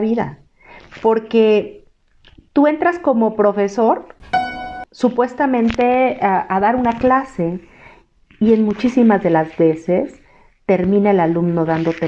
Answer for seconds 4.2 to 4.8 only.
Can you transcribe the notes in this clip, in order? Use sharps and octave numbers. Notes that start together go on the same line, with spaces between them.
F#5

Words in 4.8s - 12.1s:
supuestamente a, dar una clase y en muchísimas de las veces termina el alumno dándote